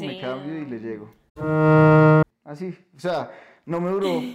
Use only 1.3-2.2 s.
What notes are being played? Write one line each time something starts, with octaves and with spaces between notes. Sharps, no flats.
D#3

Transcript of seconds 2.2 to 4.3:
Así, o sea, no me duró.